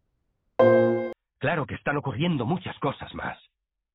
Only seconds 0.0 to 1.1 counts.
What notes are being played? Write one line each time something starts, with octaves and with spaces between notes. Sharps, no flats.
A#2 C5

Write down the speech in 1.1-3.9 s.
Claro que están ocurriendo muchas cosas más.